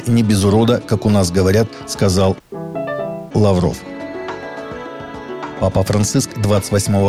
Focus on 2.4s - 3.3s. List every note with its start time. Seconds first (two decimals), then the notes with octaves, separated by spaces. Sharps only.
2.52 E3 G3
2.74 C#3 E5
2.87 D5
2.98 E3 G3 E5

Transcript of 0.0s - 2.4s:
не без урода, как у нас говорят, сказал